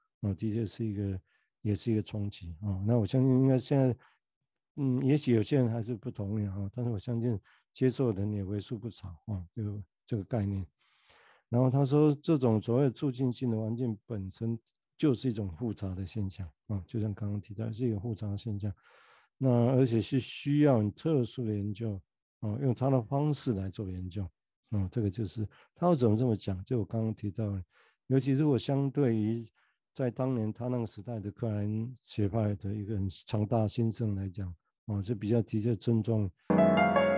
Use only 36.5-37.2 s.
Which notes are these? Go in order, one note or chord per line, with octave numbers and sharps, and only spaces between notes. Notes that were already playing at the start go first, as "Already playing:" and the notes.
Already playing: F#2 D#3 G#3 B3
E5
F5
C#5